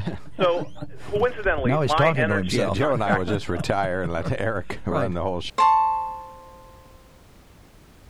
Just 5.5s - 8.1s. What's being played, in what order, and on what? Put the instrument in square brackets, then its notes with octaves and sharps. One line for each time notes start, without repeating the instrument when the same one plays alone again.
[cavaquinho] C5 A5 C#6